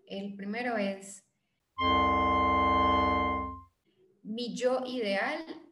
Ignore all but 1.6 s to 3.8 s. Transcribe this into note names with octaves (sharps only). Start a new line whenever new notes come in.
C2 F2 C6